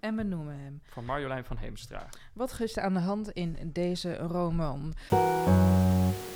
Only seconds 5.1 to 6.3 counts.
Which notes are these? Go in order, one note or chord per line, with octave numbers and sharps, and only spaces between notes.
E3 F#4 A#4
F#2